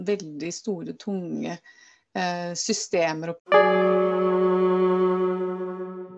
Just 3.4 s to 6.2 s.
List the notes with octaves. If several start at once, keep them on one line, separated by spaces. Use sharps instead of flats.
F#3 G#4 D5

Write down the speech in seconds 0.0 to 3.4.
veldig store, tunge systemer og